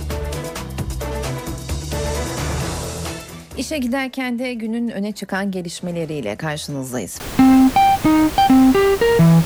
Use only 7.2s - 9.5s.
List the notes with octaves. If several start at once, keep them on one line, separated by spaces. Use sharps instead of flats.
C4
G5
D#4
G5
C4
G4
A#4
E3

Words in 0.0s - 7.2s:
İşe giderken de günün öne çıkan gelişmeleriyle karşınızdayız.